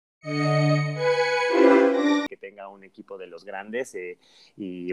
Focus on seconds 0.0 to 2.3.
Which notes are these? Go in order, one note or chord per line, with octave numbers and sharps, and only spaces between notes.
D3 D#5 C#7
B4 G#5 C#7
C#4 E4 F4 G4 B4 C5
D4 D6 A#6